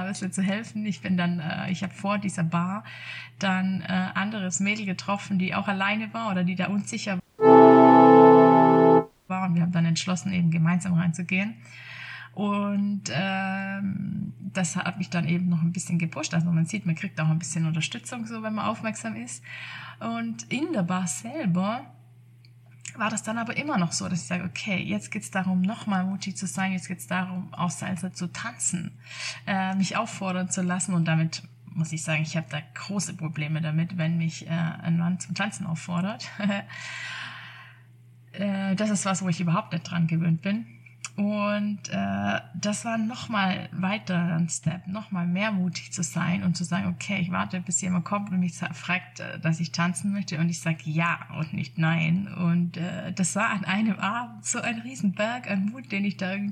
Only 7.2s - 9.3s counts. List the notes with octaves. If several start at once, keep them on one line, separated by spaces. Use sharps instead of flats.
C3 E3 A4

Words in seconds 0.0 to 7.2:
ein bisschen zu helfen. Ich bin dann, äh, ich habe vor dieser Bar dann äh, anderes Mädel getroffen, die auch alleine war oder die da unsicher